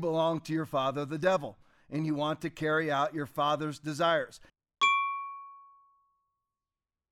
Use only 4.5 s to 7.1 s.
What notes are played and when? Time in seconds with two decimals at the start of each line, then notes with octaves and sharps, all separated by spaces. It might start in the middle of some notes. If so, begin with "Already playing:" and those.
4.81 C#6 D7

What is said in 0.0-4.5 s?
belong to your father the devil and you want to carry out your father's desires.